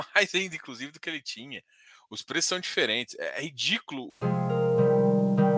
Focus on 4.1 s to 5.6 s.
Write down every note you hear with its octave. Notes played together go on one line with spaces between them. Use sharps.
C3 F3 G#3 G#4
A#4
C3 D#3 G3
D#3 G3